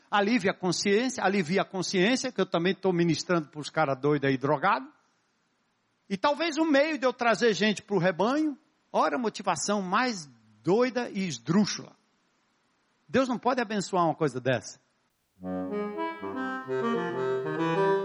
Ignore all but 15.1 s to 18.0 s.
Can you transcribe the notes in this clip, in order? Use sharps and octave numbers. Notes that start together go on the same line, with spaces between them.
F#2
G#3
E4
G2
C4
C3
A#3
F3
C3
D#3
E3
G3